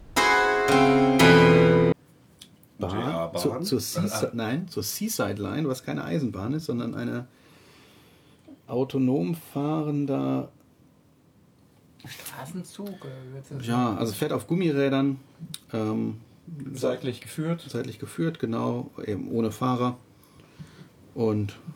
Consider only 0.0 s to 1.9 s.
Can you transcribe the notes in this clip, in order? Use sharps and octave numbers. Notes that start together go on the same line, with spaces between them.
E4 F#4 G#4 C5 F#5
C#3 C4
F2 B2 E3 B4 B5